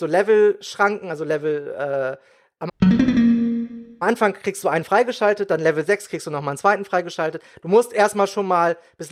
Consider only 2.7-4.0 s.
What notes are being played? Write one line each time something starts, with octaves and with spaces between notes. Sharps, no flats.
F#3
A#3
C4
B3
A#3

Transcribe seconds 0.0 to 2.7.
so Level-Schranken, also Level, äh, am